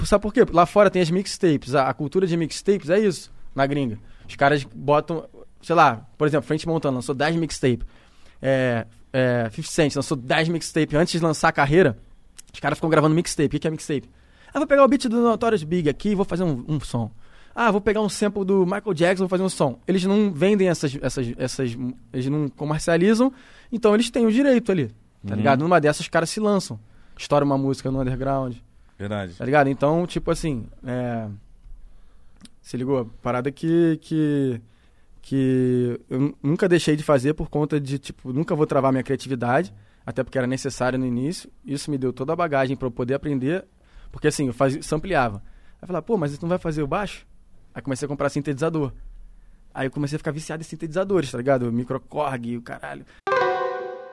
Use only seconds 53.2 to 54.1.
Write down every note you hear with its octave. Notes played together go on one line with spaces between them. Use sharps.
F#4 G4 B4 C5